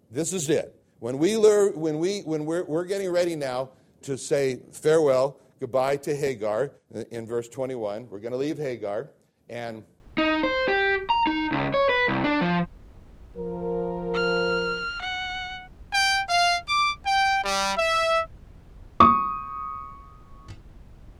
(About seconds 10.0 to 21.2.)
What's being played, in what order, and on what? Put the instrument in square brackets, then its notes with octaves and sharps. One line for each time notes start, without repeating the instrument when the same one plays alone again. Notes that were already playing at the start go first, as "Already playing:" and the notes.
[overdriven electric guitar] D#4
C5
G4
A#5
D#4
C#2
C#5
B4
C2
D4
F3
[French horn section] F3 A#4
[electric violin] F6
F#5
[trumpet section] G5
F5
D6
G5
G3
E5
[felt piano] C#6 D#6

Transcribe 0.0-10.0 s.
This is it. When, we learn, when, we, when we're, we're getting ready now to say farewell, goodbye to Hagar uh, in verse 21, we're going to leave Hagar, and